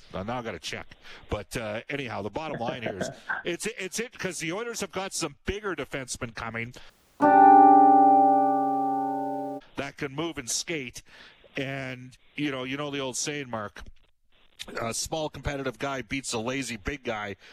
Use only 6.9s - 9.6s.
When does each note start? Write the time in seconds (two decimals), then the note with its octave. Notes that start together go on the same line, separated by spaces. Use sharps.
7.20 C#3 D4 G4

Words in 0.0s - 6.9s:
Now I got to check. But uh, anyhow, the bottom line here is it's it's it because the Oilers have got some bigger defensemen coming